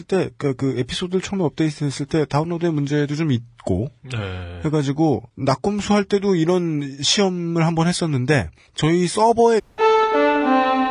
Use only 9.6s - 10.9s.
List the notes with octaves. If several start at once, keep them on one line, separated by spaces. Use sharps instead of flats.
A4
D4
C4